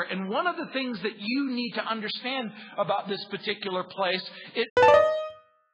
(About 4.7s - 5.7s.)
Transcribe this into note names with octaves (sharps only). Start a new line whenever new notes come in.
B4
A5
D5
D#5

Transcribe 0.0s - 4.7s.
And one of the things that you need to understand about this particular place, it